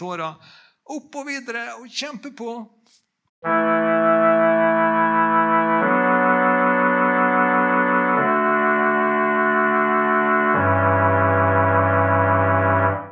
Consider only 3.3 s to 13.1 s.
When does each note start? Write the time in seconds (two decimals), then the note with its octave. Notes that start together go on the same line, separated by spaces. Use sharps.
3.44 E3 A3 E4
5.80 F#3 B3 D4 A4
8.17 D3 A3 D4 F#4
10.53 G2 E3 G3 C#4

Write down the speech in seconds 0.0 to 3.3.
tårer Opp og videre og kjempe på.